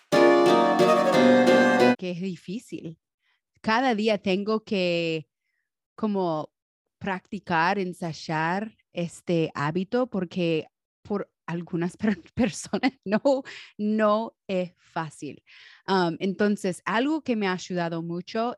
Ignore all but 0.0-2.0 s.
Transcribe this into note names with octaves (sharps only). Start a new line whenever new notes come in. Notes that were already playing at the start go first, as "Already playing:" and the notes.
G#3 C#4 F4 A#4 D5
F#3 A#3 D#4
F#3 A#3 D#4 D5
D#5
D5
C#5
B2 G3 A#3 D4 C5
B2 G3 A#3 D4 C5
B2 B4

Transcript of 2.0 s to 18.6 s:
que es difícil. Cada día tengo que como practicar, ensayar este hábito porque por algunas personas no, no es fácil. Um, entonces, algo que me ha ayudado mucho